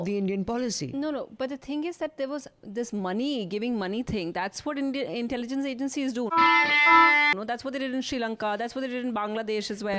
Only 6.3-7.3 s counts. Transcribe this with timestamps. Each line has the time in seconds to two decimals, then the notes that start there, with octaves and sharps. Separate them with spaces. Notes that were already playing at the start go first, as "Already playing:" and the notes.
Already playing: E4
6.38 D4
6.66 D4
6.86 E4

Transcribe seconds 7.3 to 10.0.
No, that's what they did in Sri Lanka. That's what they did in Bangladesh as well.